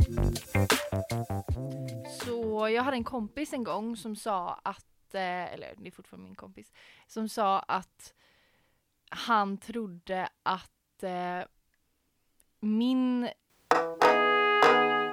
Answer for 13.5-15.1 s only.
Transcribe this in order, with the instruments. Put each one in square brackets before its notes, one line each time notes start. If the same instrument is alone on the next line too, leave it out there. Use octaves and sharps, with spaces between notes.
[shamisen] E3
[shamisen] E3 B3 D#4 [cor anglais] G#4
[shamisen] D#3 G#3 B3